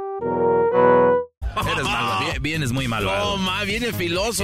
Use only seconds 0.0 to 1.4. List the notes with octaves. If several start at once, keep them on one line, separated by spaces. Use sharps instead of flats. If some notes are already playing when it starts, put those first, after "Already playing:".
Already playing: G4
E2 B2 F#3 A#4
E2 B2 F#3 B4